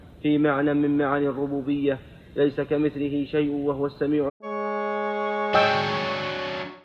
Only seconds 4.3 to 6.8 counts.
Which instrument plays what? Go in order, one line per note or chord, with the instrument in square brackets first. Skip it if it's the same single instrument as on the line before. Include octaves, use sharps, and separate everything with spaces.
[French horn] G#3 [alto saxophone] C#5
[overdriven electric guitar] F#3 D4 [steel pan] D#5 G5 E6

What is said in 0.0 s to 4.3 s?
في معنى من معاني الربوبية ليس كمثله شيء وهو السميع